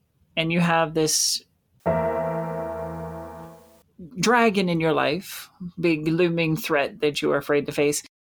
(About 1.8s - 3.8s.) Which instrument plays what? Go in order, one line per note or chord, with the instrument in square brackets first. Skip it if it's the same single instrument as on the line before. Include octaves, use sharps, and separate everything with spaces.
[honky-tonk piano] E2 A3 A#3 A#4 C5 E5